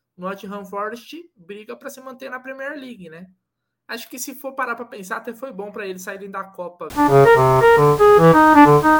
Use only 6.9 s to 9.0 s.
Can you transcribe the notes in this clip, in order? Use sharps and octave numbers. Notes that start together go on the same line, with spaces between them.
D4
C#3
A#4
C3
A#4
D3
G#4
E3
D#4
D4
D3
D#4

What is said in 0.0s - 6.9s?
o Nottingham Forest briga para se manter na Premier League, né? Acho que se for parar para pensar, até foi bom para eles saírem da Copa,